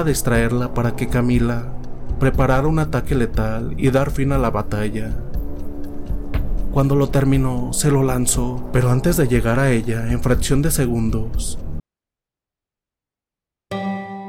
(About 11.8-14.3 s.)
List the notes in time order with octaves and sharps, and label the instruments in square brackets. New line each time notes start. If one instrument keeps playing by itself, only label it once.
[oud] G3